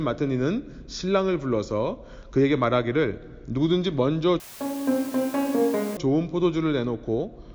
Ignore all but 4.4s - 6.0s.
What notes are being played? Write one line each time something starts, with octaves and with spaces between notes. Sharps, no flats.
C#4
C4
C4
C#4
A#3
G#3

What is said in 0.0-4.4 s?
맡은 이는 신랑을 불러서 그에게 말하기를 누구든지 먼저